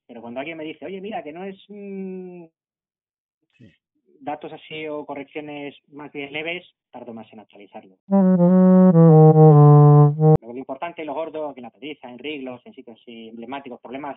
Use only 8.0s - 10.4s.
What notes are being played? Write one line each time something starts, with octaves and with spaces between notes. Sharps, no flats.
G3
F#3
F3
F#3
E3
D#3
D#3
D3
D#3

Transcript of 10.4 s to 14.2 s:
Lo importante, lo gordo, que en la pediza, en riglos, en sitios así emblemáticos, problemas